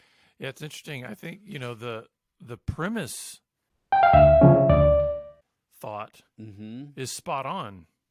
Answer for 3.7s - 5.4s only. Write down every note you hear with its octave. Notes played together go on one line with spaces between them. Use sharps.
G5
F5
D2 E5
C#3 F3 C#4
D2 D5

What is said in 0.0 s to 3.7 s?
Yeah, it's interesting. I think, you know, the the premise